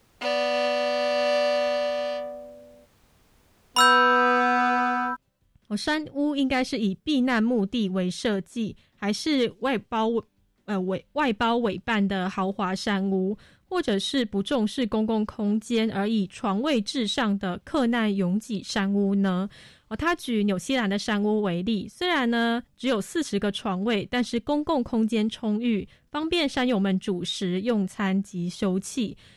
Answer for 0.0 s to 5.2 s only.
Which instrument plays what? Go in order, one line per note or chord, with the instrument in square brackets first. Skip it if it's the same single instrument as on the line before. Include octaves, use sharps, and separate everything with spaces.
[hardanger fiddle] B3 D5
[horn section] B3 [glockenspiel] B5 E6 G6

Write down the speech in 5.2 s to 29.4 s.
哦，山屋应该是以避难目的为设计，还是外包呃委外包委办的豪华山屋，或者是不重视公共空间而以床位至上的客难拥挤山屋呢？哦，他举纽西兰的山屋为例，虽然呢只有四十个床位，但是公共空间充裕，方便山友们主食、用餐及休憩。